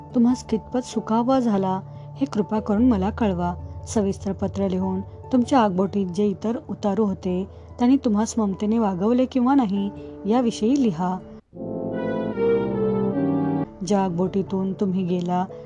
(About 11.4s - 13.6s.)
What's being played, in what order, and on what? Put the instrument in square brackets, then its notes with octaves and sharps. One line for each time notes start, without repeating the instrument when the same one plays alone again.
[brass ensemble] A1 G#2 F3 A3 C4
[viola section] B4
[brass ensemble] C2 A#2 G3 [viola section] A#4
[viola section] A4
[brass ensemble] G2 D#3 F#3 A#3 C#4 [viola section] G4